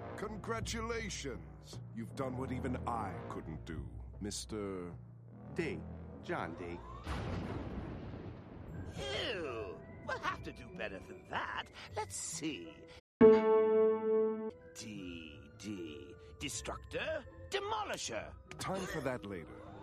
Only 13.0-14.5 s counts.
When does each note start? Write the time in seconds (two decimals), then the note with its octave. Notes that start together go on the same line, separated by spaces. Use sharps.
13.21 A3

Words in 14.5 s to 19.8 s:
D. D. Destructor? Demolisher. Time for that later.